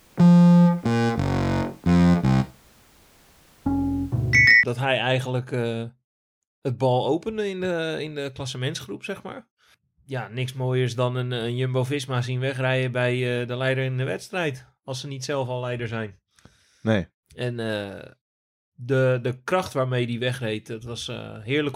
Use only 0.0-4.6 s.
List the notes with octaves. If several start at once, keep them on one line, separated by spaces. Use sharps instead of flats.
F3
A#2
F#1
F2
C2
F1 C#4
D2 G#2 B2
B6 C#7
A#6 B6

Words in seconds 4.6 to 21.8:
dat hij eigenlijk het bal opende in de, in de klassementsgroep, zeg maar. Ja, niks mooiers dan een, een Jumbo-Visma zien wegrijden bij de leider in de wedstrijd. Als ze niet zelf al leider zijn. Nee. En de, de kracht waarmee hij wegreed, dat was heerlijk